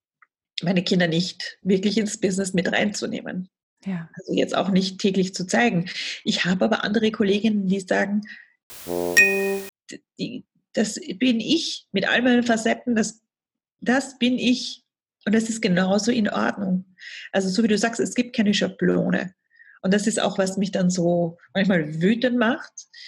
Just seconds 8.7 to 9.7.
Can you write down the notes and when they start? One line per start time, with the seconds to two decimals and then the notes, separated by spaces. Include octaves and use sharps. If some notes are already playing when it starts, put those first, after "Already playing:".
8.87 F2
9.17 G3 A#6 D#7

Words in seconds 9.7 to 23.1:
die, das bin ich mit all meinen Facetten, das, das bin ich. Und das ist genauso in Ordnung. Also so wie du sagst, es gibt keine Schablone. Und das ist auch, was mich dann so manchmal wütend macht,